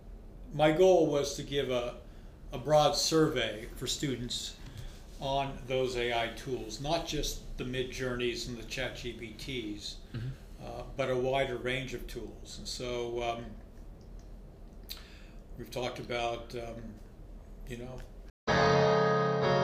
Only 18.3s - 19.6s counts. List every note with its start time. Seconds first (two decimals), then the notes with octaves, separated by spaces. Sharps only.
18.48 F2 C#3 F3 G#3 D#4 G#4
19.42 C#3 F#3